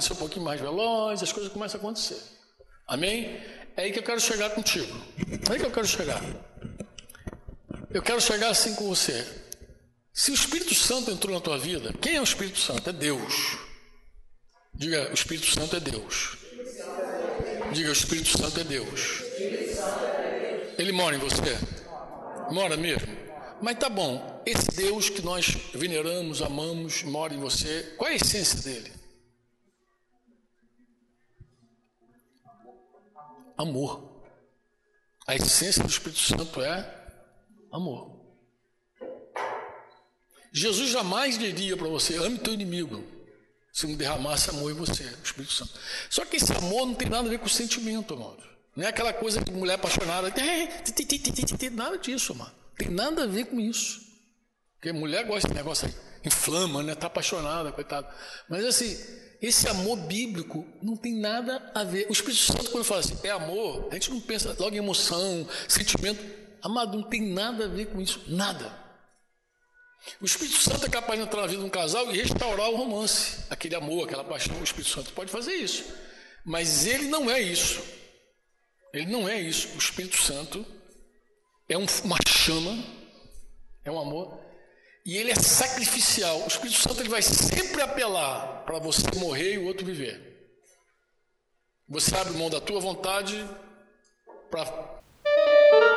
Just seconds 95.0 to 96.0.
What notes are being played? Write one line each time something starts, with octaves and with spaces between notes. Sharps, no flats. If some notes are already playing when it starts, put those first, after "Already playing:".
D5
D#5
D5
A4
A#4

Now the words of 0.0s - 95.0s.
ser um pouquinho mais veloz, as coisas começam a acontecer. Amém? É aí que eu quero chegar contigo. É aí que eu quero chegar. Eu quero chegar assim com você. Se o Espírito Santo entrou na tua vida, quem é o Espírito Santo? É Deus. Diga, o Espírito Santo é Deus. Diga, o Espírito Santo é Deus. Ele mora em você? Mora mesmo? Mas tá bom, esse Deus que nós veneramos, amamos, mora em você, qual é a essência dele? Amor. A essência do Espírito Santo é amor. Jesus jamais diria para você: ame teu inimigo, se não derramasse amor em você, o Espírito Santo. Só que esse amor não tem nada a ver com sentimento, amor. Não é aquela coisa de mulher apaixonada, nada disso, mano. Tem nada a ver com isso. Porque mulher gosta desse negócio aí, inflama, né? Está apaixonada, coitado. Mas assim, esse amor bíblico não tem nada a ver. O Espírito Santo, quando fala assim, é amor, a gente não pensa logo em emoção, sentimento. Amado, não tem nada a ver com isso, nada. O Espírito Santo é capaz de entrar na vida de um casal e restaurar o romance, aquele amor, aquela paixão. O Espírito Santo pode fazer isso. Mas ele não é isso. Ele não é isso. O Espírito Santo é um, uma chama, é um amor, e ele é sacrificial. O Espírito Santo ele vai sempre apelar para você morrer e o outro viver. Você abre mão da tua vontade para